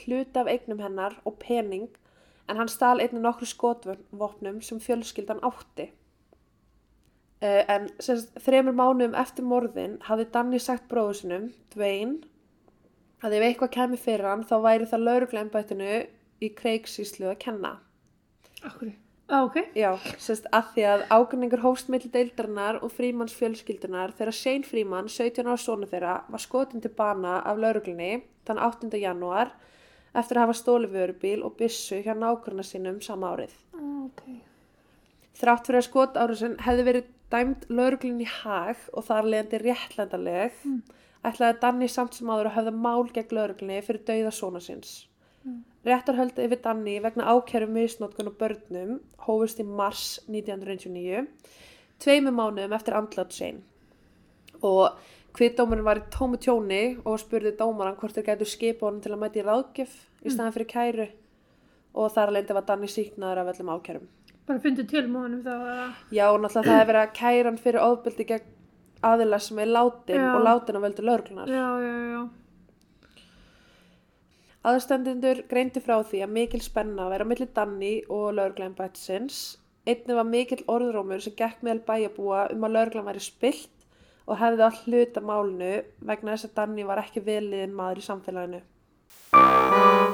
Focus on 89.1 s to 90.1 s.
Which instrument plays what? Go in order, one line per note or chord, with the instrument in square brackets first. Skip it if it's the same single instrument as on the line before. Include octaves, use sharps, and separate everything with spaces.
[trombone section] C2 [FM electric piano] D6
[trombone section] G3 G#3 B4